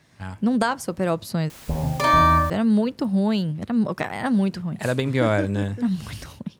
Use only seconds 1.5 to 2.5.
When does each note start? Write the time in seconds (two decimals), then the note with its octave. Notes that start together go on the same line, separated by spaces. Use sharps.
1.69 D#2
1.83 C3
2.00 D#4 D5
2.13 E2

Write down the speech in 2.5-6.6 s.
Era muito ruim. Era, cara, era muito ruim. Era bem pior, né? Era muito ruim.